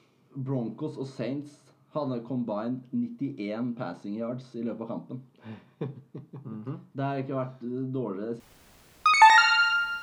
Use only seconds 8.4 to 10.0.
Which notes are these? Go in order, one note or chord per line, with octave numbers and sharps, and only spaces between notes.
D#6
C#7
A5
A#6
F6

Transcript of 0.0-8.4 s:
Broncos og Saints hadde combined 91 passing yards i løpet av kampen. Det har ikke vært dårligere